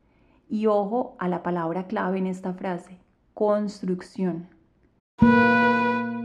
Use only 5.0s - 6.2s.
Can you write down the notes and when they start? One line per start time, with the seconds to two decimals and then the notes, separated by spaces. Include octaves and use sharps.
5.22 A#3 B4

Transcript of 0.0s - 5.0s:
Y ojo a la palabra clave en esta frase, construcción